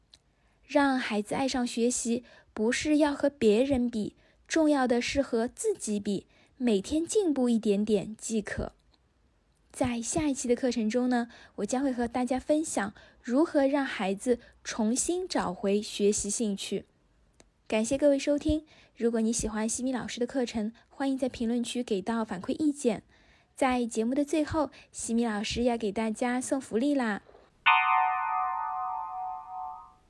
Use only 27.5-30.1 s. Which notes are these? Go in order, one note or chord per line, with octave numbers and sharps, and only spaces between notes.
F#5 A5 A#5 C6 D6 D#6